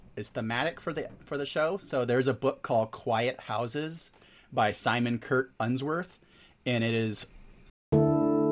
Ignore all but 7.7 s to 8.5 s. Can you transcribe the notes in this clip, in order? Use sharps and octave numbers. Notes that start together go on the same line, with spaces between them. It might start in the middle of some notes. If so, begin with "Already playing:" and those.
D3 A3 E4 A4